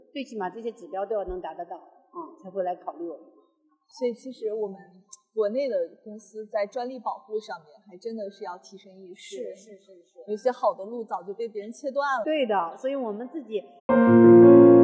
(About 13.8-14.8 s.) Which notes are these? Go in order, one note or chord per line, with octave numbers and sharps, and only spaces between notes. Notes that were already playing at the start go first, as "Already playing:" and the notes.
A#3 C5
A#2
F3
C#4
A#3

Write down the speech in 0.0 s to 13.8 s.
最起码这些指标都要能达得到啊，才会来考虑我们。所以其实我们国内的公司在专利保护上面还真的是要提升意识。是是是是。有些好的路早就被别人切断了。对的，所以我们自己